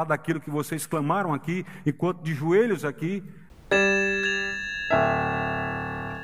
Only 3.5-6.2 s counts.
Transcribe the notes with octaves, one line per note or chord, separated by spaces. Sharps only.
G3 G#6 A6 E7
G#6 A6 F7
D1 E5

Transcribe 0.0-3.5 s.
daquilo que vocês clamaram aqui, enquanto de joelhos aqui,